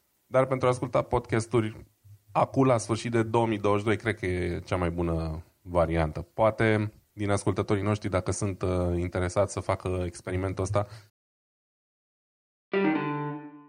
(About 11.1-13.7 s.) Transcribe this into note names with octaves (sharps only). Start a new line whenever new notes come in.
G3
D#3
D3